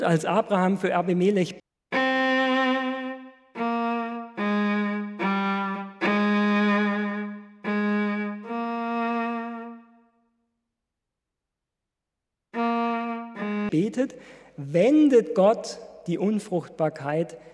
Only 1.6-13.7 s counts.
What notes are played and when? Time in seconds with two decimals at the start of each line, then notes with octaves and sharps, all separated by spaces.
1.93 C4
3.57 A#3
4.38 G#3
5.20 G3
6.02 G#3
7.65 G#3
8.46 A#3
12.55 A#3
13.37 G#3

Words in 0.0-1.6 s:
als Abraham für Abimelech